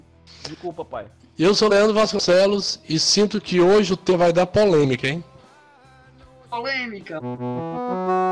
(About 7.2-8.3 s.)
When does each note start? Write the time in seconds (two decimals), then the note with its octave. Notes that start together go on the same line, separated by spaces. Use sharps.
7.21 B2
7.38 B2
7.55 E3
7.72 B3
7.89 F#3
8.07 F#4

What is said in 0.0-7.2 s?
Desculpa, pai. Eu sou Leandro Vasconcelos e sinto que hoje o tema vai dar polêmica, hein? Polêmica,